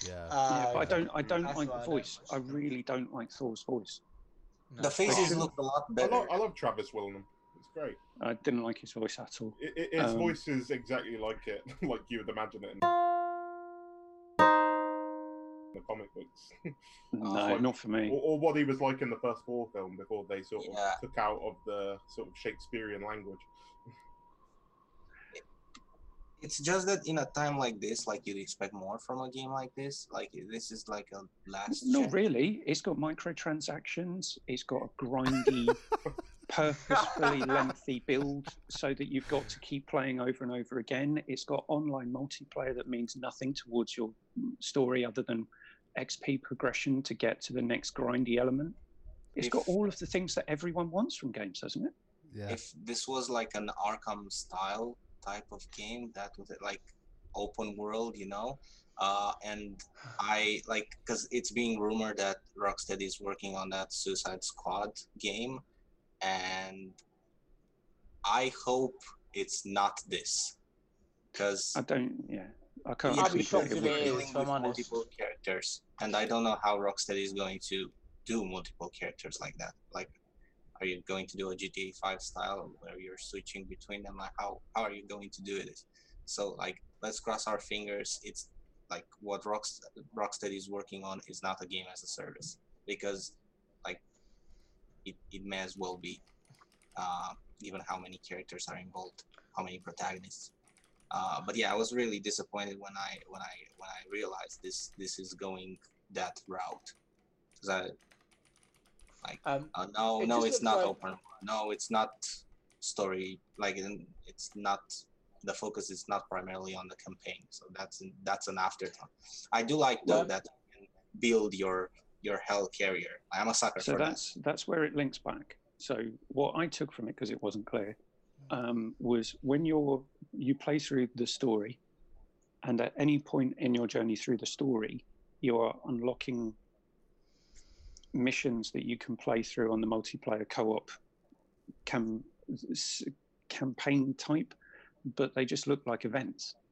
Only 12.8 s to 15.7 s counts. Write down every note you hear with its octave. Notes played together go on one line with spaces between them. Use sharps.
F4
D#4 C5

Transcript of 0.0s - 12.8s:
Yeah. Uh, yeah, but I don't. I don't That's like why I the voice. watch I really don't like Thor's voice. No. the faces look a lot I better love, I love Travis Willingham. It's great. I didn't like his voice at all. It, it, his Um, voice is exactly like it, like you would imagine it in